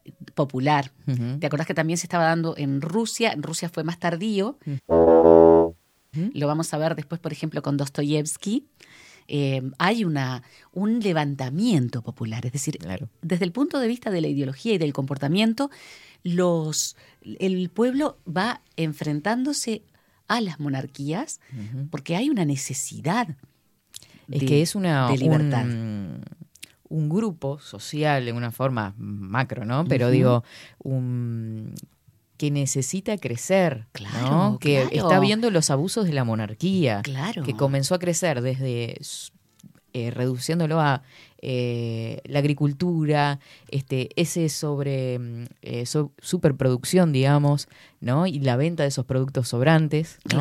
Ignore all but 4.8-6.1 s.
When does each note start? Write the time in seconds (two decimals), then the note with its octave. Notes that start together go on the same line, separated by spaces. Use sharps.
4.90 E2
5.05 E2
5.22 E2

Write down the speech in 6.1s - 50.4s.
Lo vamos a ver después, por ejemplo, con Dostoyevsky. Eh, hay una, un levantamiento popular, es decir, Claro. desde el punto de vista de la ideología y del comportamiento, los, el pueblo va enfrentándose a las monarquías porque hay una necesidad Es de- que es una, de libertad. Un, un grupo social de una forma macro, ¿no? Pero digo, un que necesita crecer, Claro, ¿no? Que claro. está viendo los abusos de la monarquía, Claro. que comenzó a crecer desde eh, reduciéndolo a eh, la agricultura, este, ese sobre mm, eh, so- superproducción, digamos, ¿no? Y la venta de esos productos sobrantes, ¿no?